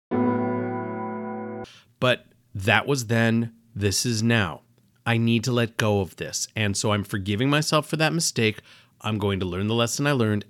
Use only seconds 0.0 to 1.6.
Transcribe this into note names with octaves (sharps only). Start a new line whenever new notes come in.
A2 F#3 B3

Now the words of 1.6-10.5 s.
but that was then, this is now. I need to let go of this. And so I'm forgiving myself for that mistake. I'm going to learn the lesson I learned